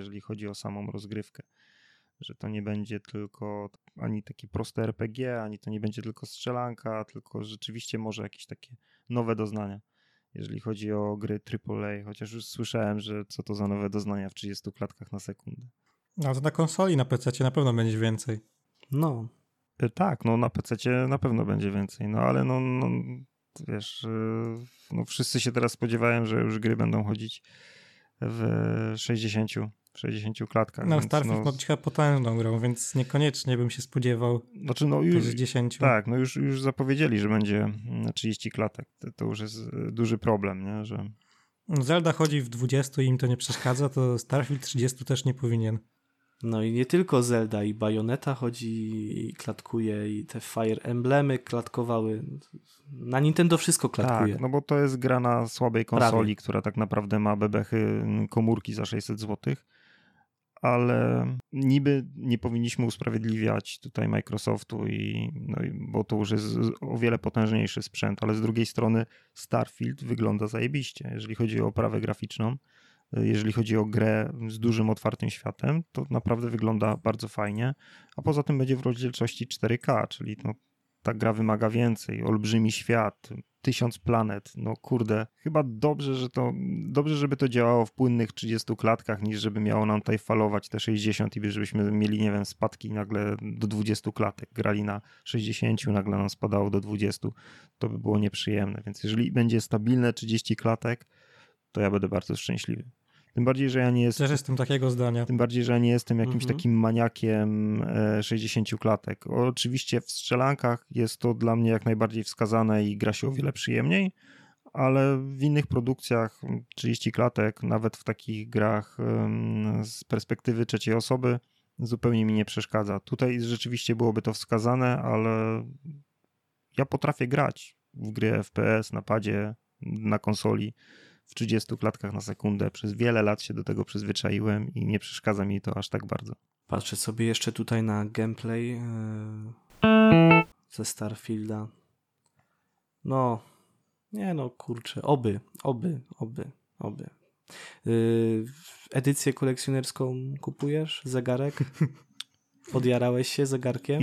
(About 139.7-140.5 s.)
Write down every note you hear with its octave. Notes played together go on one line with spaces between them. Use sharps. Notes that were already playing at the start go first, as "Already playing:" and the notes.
A3
E3
A4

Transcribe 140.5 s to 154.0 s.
ze Starfielda. No, nie no, kurczę, oby, oby, oby, oby. Yy, edycję kolekcjonerską kupujesz? Zegarek? Podjarałeś się zegarkiem?